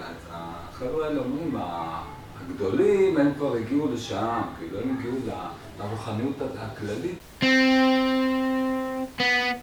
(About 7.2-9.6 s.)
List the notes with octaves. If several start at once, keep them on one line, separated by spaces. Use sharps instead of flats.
C4
B3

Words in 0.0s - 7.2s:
החבר'ה האלה אומרים, הגדולים, הם כבר הגיעו לשם, כאילו הם הגיעו לרוחניות הכללית,